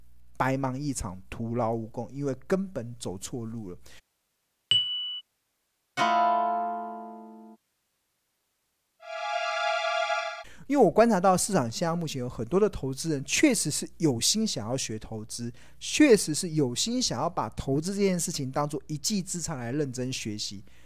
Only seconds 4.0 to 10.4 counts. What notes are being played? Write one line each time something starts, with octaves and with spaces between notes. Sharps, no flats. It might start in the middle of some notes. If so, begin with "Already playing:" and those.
F#7
A3 E4 F4 D#5 F#5
E5 F5 G#5 D6 F6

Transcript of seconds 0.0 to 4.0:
白忙一场，徒劳无功，因为根本走错路了。